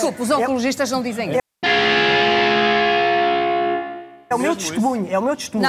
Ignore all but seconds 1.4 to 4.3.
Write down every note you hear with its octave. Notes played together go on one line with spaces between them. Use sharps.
F4 G#4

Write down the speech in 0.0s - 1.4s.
Desculpe, os oncologistas não dizem É, isso.